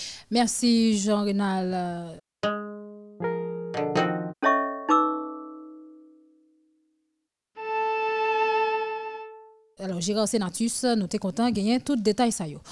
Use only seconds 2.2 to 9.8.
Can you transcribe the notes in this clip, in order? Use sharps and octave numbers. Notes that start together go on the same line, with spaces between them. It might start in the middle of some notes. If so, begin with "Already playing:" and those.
G#3
F3 G#4 A#4
B2 D3
D#3 F3 C4 F#4 D#5
C#4 A4 C#5 D#5 E5 C#6
D#4 B4 D6 E6
A4 A5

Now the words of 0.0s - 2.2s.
Merci Jean-Renal.